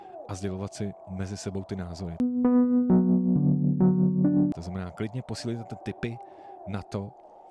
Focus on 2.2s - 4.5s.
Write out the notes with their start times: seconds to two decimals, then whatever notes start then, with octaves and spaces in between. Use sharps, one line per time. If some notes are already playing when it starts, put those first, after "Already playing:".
Already playing: B3
2.45 B3
2.90 F#3
3.36 D3
3.81 F#3
4.24 D4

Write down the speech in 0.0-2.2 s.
a sdělovat si mezi sebou ty názory.